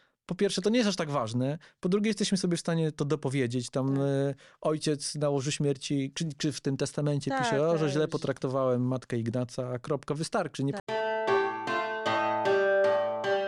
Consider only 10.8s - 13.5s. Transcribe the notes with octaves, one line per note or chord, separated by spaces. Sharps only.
A3
A2 G4
A3 F4
A2 D#5
G3
A2
G3